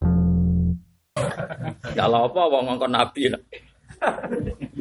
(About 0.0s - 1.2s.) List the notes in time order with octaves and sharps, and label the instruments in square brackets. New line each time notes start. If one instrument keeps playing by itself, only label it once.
[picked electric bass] E1 F3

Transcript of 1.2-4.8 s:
Kalau apa wong ngongkon nabi.